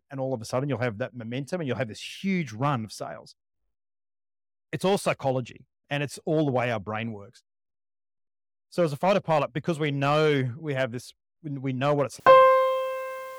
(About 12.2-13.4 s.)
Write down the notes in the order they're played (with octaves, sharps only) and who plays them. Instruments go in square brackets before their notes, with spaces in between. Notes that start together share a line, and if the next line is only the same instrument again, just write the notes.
[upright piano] C5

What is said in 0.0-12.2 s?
And all of a sudden, you'll have that momentum and you'll have this huge run of sales. It's all psychology and it's all the way our brain works. So, as a fighter pilot, because we know we have this, we know what it's